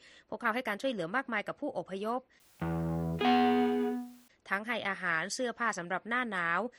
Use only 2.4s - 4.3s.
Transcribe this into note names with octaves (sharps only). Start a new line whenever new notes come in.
E2
B3 G#4 F#5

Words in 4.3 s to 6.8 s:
ทั้งให้อาหารเสื้อผ้าสำหรับหน้าหนาว